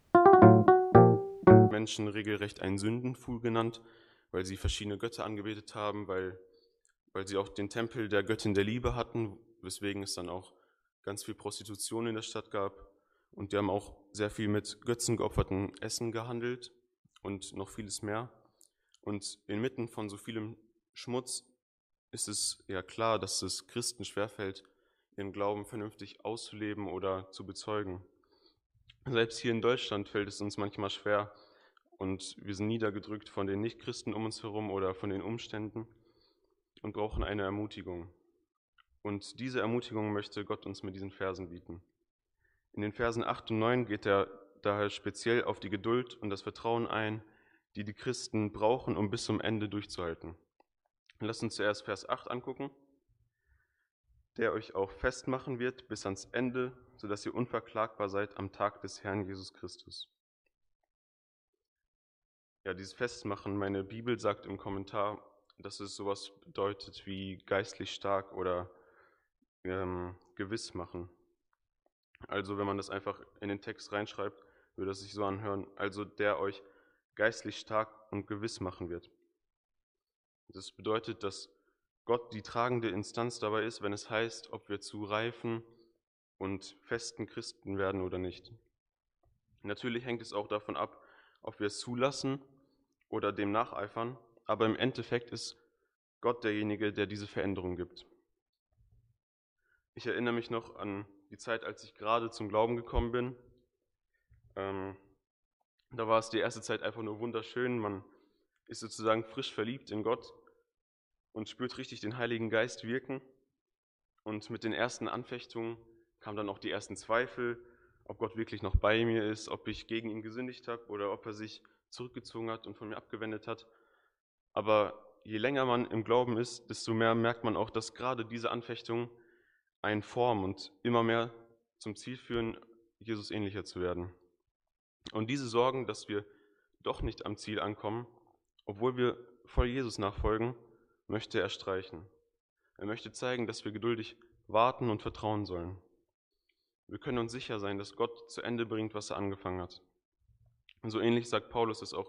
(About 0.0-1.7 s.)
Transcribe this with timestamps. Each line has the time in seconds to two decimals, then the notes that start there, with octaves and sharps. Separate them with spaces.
0.15 F4
0.26 G4
0.33 F#4
0.42 A2 F#3 F4
0.68 F#4
0.95 A#2 F3 G4
1.47 A2 F#3 F#4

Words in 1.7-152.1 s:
Menschen regelrecht ein Sündenfuhl genannt, weil sie verschiedene Götter angebetet haben, weil, weil sie auch den Tempel der Göttin der Liebe hatten, weswegen es dann auch ganz viel Prostitution in der Stadt gab. Und die haben auch sehr viel mit Götzen geopferten Essen gehandelt und noch vieles mehr. Und inmitten von so vielem Schmutz ist es ja klar, dass es Christen schwerfällt, ihren Glauben vernünftig auszuleben oder zu bezeugen. Selbst hier in Deutschland fällt es uns manchmal schwer und wir sind niedergedrückt von den Nichtchristen um uns herum oder von den Umständen und brauchen eine Ermutigung. Und diese Ermutigung möchte Gott uns mit diesen Versen bieten. In den Versen 8 und 9 geht er daher speziell auf die Geduld und das Vertrauen ein, die die Christen brauchen, um bis zum Ende durchzuhalten. Lass uns zuerst Vers 8 angucken der euch auch festmachen wird bis ans Ende, sodass ihr unverklagbar seid am Tag des Herrn Jesus Christus. Ja, dieses Festmachen, meine Bibel sagt im Kommentar, dass es sowas bedeutet wie geistlich stark oder ähm, gewiss machen. Also wenn man das einfach in den Text reinschreibt, würde es sich so anhören, also der euch geistlich stark und gewiss machen wird. Das bedeutet, dass Gott die tragende Instanz dabei ist, wenn es heißt, ob wir zu reifen und festen Christen werden oder nicht. Natürlich hängt es auch davon ab, ob wir es zulassen oder dem nacheifern, aber im Endeffekt ist Gott derjenige, der diese Veränderung gibt. Ich erinnere mich noch an die Zeit, als ich gerade zum Glauben gekommen bin. Ähm, da war es die erste Zeit einfach nur wunderschön. Man ist sozusagen frisch verliebt in Gott und spürt richtig den Heiligen Geist wirken. Und mit den ersten Anfechtungen kamen dann auch die ersten Zweifel, ob Gott wirklich noch bei mir ist, ob ich gegen ihn gesündigt habe oder ob er sich zurückgezogen hat und von mir abgewendet hat. Aber je länger man im Glauben ist, desto mehr merkt man auch, dass gerade diese Anfechtungen einen formen und immer mehr zum Ziel führen, Jesus ähnlicher zu werden. Und diese Sorgen, dass wir doch nicht am Ziel ankommen, obwohl wir voll Jesus nachfolgen, möchte er streichen. Er möchte zeigen, dass wir geduldig warten und vertrauen sollen. Wir können uns sicher sein, dass Gott zu Ende bringt, was er angefangen hat. Und so ähnlich sagt Paulus es auch